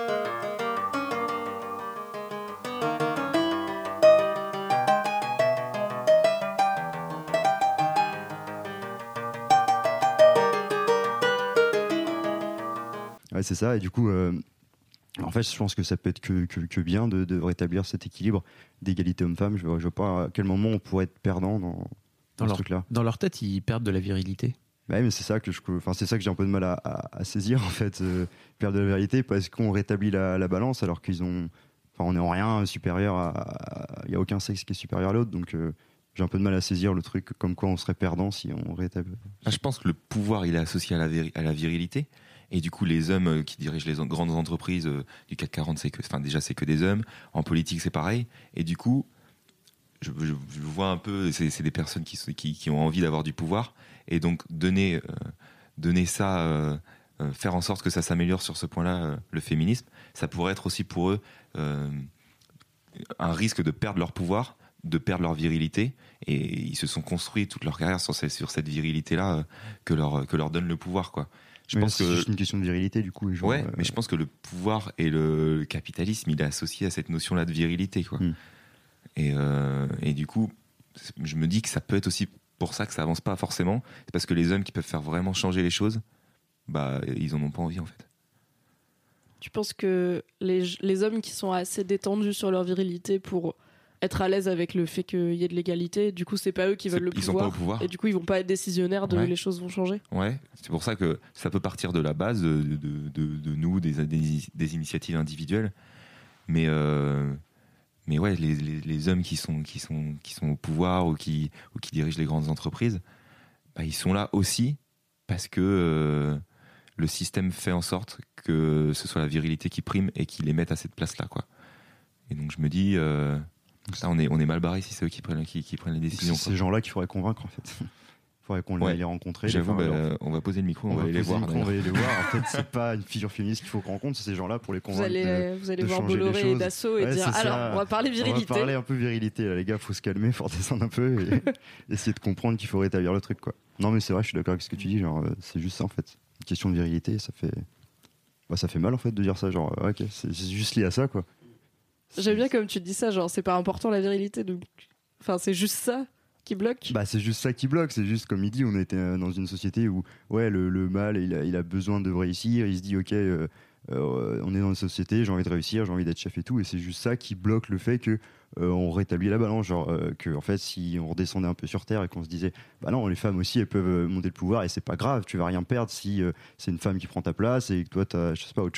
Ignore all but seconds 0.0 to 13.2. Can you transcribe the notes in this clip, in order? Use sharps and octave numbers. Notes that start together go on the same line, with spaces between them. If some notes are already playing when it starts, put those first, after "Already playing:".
Already playing: A#3
G#3
A#2
G#3
G3 A#3
G2
G2 C#4
G2 A#3
G2 A#3
G2
G2
G3
G#3
G#3
G#3
G2
G2 B3
D#3 A#3
D#3 A#3
G2 C#4
G2 E4
G2
G3
G2
G2 D#5
G3
G3
G3
B2 G5
G#3 G5
G#3 G#5
B2 G#5
B2 E5
B2
G#3
B2
E2 D#5
G3 E5
G3
G3 G5
E2
E2
D#3
E2
E5
G3 G5
G#2 G5
D#3 G5
G3 G#5
G#2
D#3
G#2
G3
A#2
A#2
A#2
A#2
A#2 G5
A#2 G5
A#2 E5
A#2 G5
A#2 D#5
G3 A#4
G3 G#4
G3 G#4
G3 A#4
A#2
G3 B4
G3
G#3 A#4
G#3 G#4
G#3 E4
A#2 E4
G#3
G#3
A#2
A#2
G#3